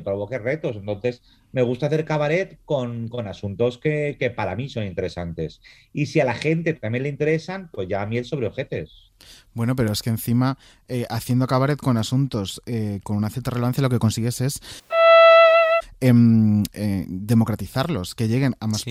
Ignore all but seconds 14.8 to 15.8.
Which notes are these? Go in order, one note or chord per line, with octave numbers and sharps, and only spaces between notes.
E5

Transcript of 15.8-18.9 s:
eh, democratizarlos, que lleguen a más sí.